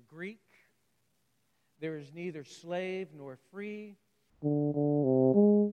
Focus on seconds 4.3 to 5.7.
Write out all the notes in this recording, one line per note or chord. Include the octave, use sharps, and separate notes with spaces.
D3
D3
C3
G#3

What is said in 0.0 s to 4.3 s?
Greek there is neither slave nor free.